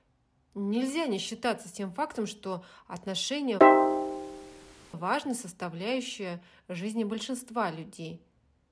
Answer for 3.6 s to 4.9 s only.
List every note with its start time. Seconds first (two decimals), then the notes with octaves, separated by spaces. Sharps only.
3.61 D#4 G4 C5 E5